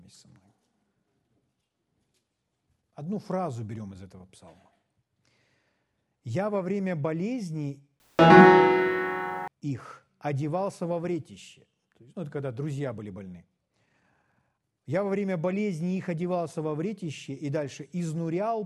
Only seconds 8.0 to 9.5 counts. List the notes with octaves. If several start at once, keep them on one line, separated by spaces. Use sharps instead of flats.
E3
F#3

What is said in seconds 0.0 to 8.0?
вместе со мной. Одну фразу берем из этого псалма. Я во время болезни